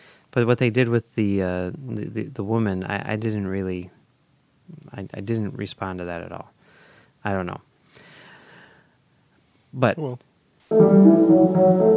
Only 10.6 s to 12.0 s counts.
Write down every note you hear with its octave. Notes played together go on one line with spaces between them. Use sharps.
A3
G3
E3
F#3
F#3
A3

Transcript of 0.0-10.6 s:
but what they did with the uh, the, the, the woman, I, I didn't really. I, I didn't respond to that at all. I don't know. But well